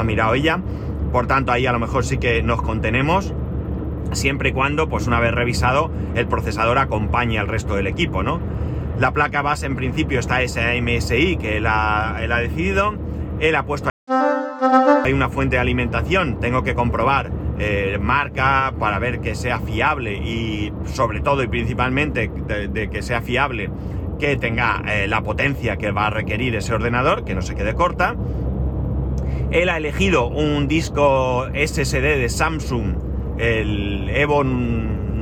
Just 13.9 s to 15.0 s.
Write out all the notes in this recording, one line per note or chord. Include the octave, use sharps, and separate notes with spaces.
C4
D4
C4
C4
D4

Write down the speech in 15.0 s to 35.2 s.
ahí una fuente de alimentación. Tengo que comprobar eh, marca para ver que sea fiable y sobre todo y principalmente de, que sea fiable que tenga eh, la potencia que va a requerir ese ordenador, que no se quede corta. Él ha elegido un disco SSD de Samsung, el Evon